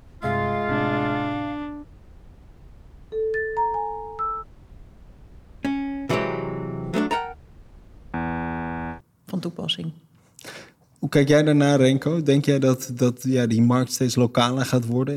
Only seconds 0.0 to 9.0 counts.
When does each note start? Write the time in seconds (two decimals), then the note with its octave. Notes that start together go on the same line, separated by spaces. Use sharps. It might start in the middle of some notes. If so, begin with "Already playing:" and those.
0.23 G2 C3 G#3 F4 E5 F5
0.69 A2 C3 D4
3.12 A4
3.34 A6
3.57 A#5
3.74 G#5
4.19 E6
5.65 C#4
6.09 C3 E3 F#3 G#3 C4 G4
6.94 F#3 A3 C4 D4
7.11 A#4 F#5 G5 A5 A#5
8.14 E2